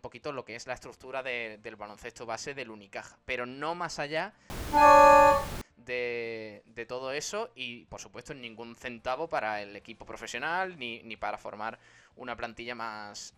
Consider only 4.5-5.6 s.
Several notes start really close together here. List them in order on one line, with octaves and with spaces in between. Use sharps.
D4 G#5 D5 C#5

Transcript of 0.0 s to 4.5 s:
poquito lo que es la estructura de- del baloncesto base del Unicaja. Pero no más allá